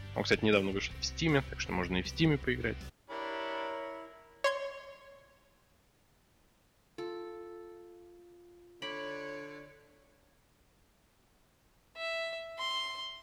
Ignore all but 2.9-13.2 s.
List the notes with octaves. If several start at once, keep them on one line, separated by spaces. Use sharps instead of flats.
D4 E4 G4 A#4 C#5 B5
C#5 C6 G#6
F4 A4
D3 C#5 D5 B5
E5
C6